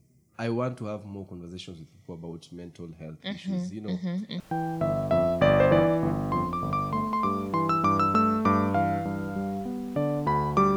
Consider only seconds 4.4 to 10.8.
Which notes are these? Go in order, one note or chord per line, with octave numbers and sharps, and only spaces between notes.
E3 G5
G1 E5
F2 E5
G1 D5
C5
E3 D5
G1
F2 C6
D6
G1
D6
A3 C6
C6
G2 D6
E3 C6
E6
G2 D6
E6
A3 E6
G2 D6
E3 F5
G2
G3
B3
D3 D5
D2 B5
G3 D6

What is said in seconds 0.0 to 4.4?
i want to have more conversations with people about mental health mm-hmm. issues you know. Mm-hmm.